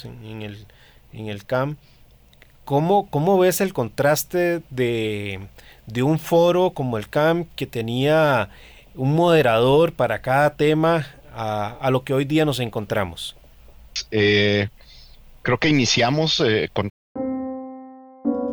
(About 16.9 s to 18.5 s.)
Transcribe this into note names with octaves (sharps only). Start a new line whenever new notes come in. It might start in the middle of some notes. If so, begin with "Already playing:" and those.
C4
B3 C#4